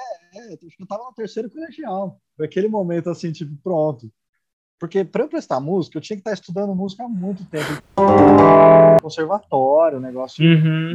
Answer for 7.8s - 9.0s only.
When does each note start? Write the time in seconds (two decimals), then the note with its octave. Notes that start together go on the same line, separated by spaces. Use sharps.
7.97 G3
8.08 G#2
8.18 D3
8.28 G#3
8.38 E3